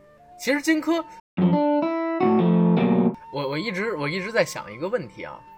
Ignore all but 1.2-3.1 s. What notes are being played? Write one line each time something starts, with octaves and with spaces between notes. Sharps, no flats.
F#2 F3
D4
E4
A2 C#3 F#4
F3 A3
D2 B2 F#3 G3 A#3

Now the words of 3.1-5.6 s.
我我一直我一直在想一个问题啊，